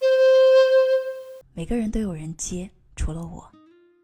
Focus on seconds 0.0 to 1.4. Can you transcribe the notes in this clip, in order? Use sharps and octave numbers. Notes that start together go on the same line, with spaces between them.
C5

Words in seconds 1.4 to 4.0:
每个人都有人接，除了我。